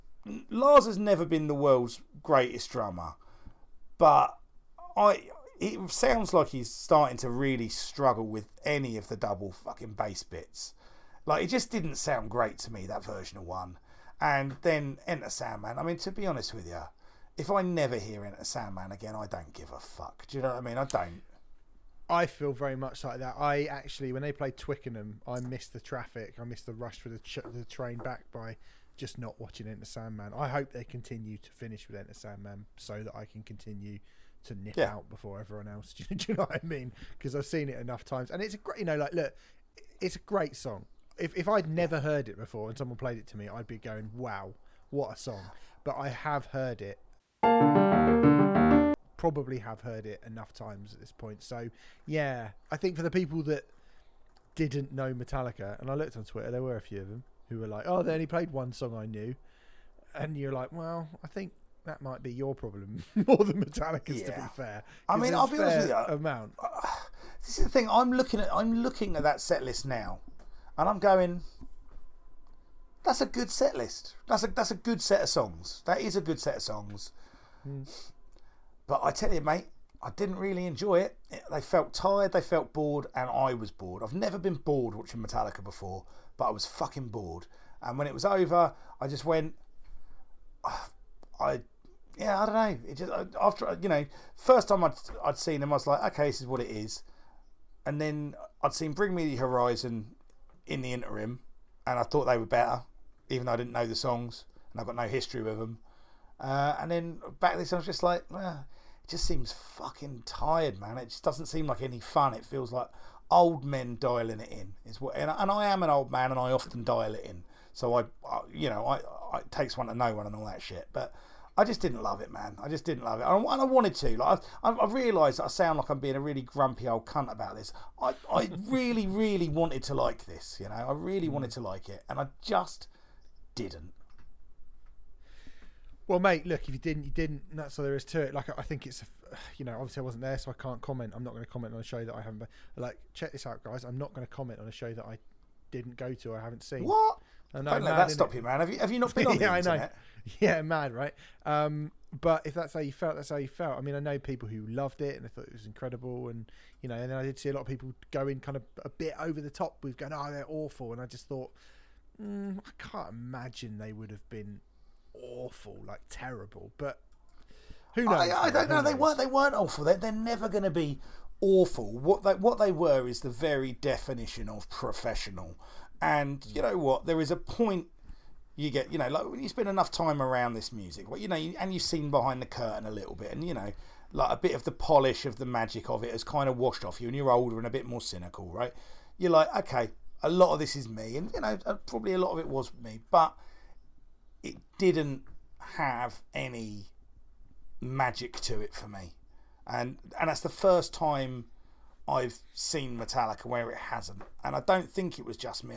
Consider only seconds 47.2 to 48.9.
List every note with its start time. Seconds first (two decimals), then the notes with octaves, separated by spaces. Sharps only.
47.43 A#3 F5 A5
47.60 D3
47.75 G3
47.92 D#2
48.07 A#3
48.23 D3
48.39 G3
48.55 D#2
48.71 D4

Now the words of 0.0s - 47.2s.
Lars has never been the world's greatest drummer, but I. It sounds like he's starting to really struggle with any of the double fucking bass bits. Like it just didn't sound great to me that version of one. And then Enter Sandman. I mean, to be honest with you, if I never hear Enter Sandman again, I don't give a fuck. Do you know what I mean? I don't. I feel very much like that. I actually, when they played Twickenham, I missed the traffic. I missed the rush for the, ch- the train back by just not watching Enter Sandman. I hope they continue to finish with Enter Sandman so that I can continue to nip Yeah. out before everyone else. Do you, know what I mean? Because I've seen it enough times, and it's a great. You know, like look, it's a great song. If if I'd never heard it before and someone played it to me, I'd be going, "Wow, what a song!" But I have heard it,